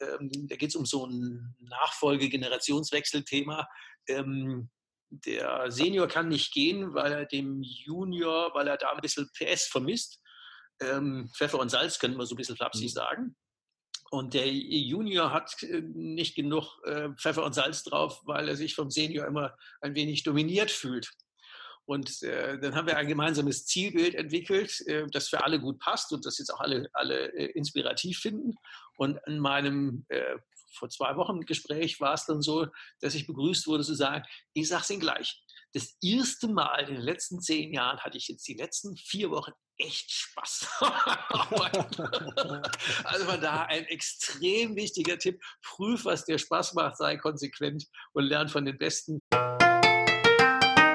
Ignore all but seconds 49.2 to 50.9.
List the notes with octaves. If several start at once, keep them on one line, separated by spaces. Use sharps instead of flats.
B2
F4
A4
E5
A#4
C4
G5
D#4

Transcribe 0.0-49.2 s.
ähm, da geht es um so ein Nachfolge-Generationswechsel-Thema. Ähm, der Senior kann nicht gehen, weil er dem Junior, weil er da ein bisschen PS vermisst. Ähm, Pfeffer und Salz könnte man so ein bisschen flapsig mhm. sagen. Und der Junior hat äh, nicht genug äh, Pfeffer und Salz drauf, weil er sich vom Senior immer ein wenig dominiert fühlt. Und äh, dann haben wir ein gemeinsames Zielbild entwickelt, äh, das für alle gut passt und das jetzt auch alle, alle äh, inspirativ finden. Und in meinem äh, vor zwei Wochen Gespräch war es dann so, dass ich begrüßt wurde zu sagen, ich sag's Ihnen gleich, das erste Mal in den letzten zehn Jahren hatte ich jetzt die letzten vier Wochen echt Spaß. also von da ein extrem wichtiger Tipp. Prüf, was dir Spaß macht, sei konsequent und lern von den Besten,